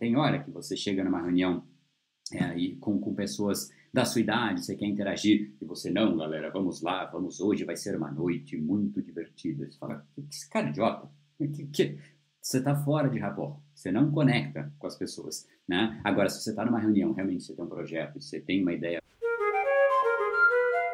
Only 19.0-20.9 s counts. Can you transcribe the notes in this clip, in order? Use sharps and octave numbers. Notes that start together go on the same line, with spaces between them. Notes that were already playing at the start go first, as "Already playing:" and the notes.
A#4
G#4
G5
C#5
C6
A#4
G#4
F6
B4
F5